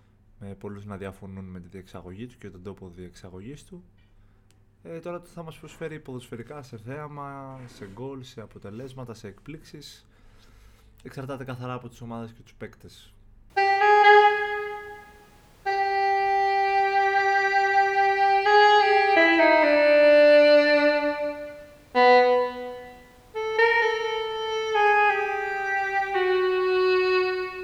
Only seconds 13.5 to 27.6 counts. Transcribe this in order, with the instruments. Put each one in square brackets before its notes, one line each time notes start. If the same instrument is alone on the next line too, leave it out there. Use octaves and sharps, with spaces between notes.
[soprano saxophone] G4
G#4
G#4
G4
G#4
G4
E4
D#4
D4
B3
A4
A#4
A4
G#4
G4
F#4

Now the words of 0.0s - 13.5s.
Με πολλούς να διαφωνούν με τη διεξαγωγή του και τον τόπο διεξαγωγής του. Ε, τώρα το θα μας προσφέρει ποδοσφαιρικά σε θέαμα, σε γκολ, σε αποτελέσματα, σε εκπλήξεις. Εξαρτάται καθαρά από τις ομάδες και τους παίκτες.